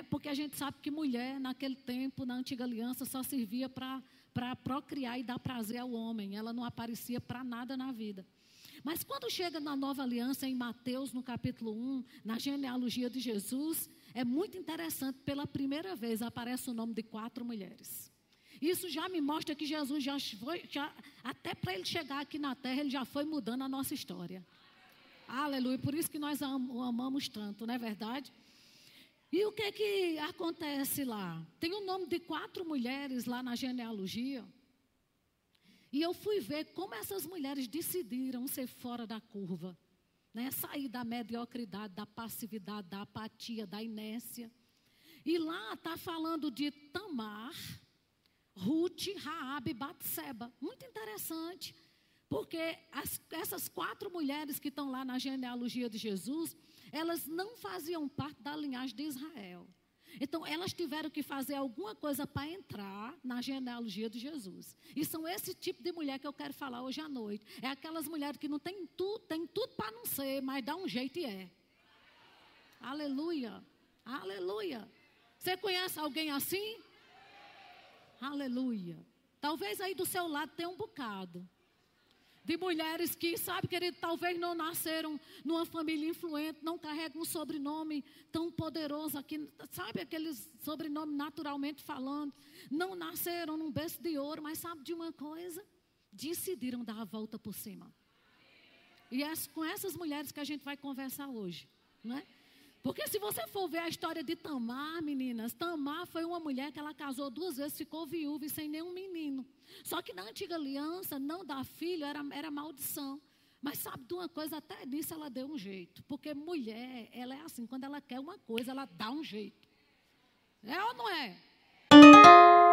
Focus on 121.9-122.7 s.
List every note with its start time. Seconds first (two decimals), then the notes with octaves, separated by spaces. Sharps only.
121.91 D4
122.02 D#5
122.13 G#4
122.24 F4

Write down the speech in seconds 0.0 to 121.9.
Porque a gente sabe que mulher, naquele tempo, na antiga aliança, só servia para procriar e dar prazer ao homem. Ela não aparecia para nada na vida. Mas quando chega na nova aliança, em Mateus, no capítulo 1, na genealogia de Jesus, é muito interessante, pela primeira vez aparece o nome de quatro mulheres. Isso já me mostra que Jesus já foi, já, até para ele chegar aqui na terra, ele já foi mudando a nossa história. Aleluia. Por isso que nós o amamos tanto, não é verdade? E o que que acontece lá? Tem o nome de quatro mulheres lá na genealogia. E eu fui ver como essas mulheres decidiram ser fora da curva, né? Sair da mediocridade, da passividade, da apatia, da inércia. E lá está falando de Tamar, Ruth, Raab e Batseba. Muito interessante. Porque as, essas quatro mulheres que estão lá na genealogia de Jesus, elas não faziam parte da linhagem de Israel. Então, elas tiveram que fazer alguma coisa para entrar na genealogia de Jesus. E são esse tipo de mulher que eu quero falar hoje à noite. É aquelas mulheres que não tem tudo, tem tudo para não ser, mas dá um jeito e é. Aleluia. Aleluia. Você conhece alguém assim? Aleluia. Talvez aí do seu lado tenha um bocado de mulheres que, sabe, querido, talvez não nasceram numa família influente, não carregam um sobrenome tão poderoso aqui, sabe, aqueles sobrenome naturalmente falando, não nasceram num berço de ouro, mas sabe de uma coisa? Decidiram dar a volta por cima. E é com essas mulheres que a gente vai conversar hoje, não é? Porque se você for ver a história de Tamar, meninas, Tamar foi uma mulher que ela casou duas vezes, ficou viúva e sem nenhum menino. Só que na antiga aliança, não dar filho era, era maldição. Mas sabe de uma coisa, até nisso ela deu um jeito. Porque mulher, ela é assim, quando ela quer uma coisa, ela dá um jeito. É ou não é?